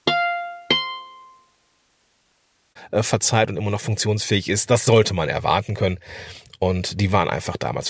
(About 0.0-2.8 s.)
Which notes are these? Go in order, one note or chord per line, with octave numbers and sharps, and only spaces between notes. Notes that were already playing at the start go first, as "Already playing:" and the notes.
F5
C6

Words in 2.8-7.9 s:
äh, verzeiht und immer noch funktionsfähig ist. Das sollte man erwarten können. Und die waren einfach damals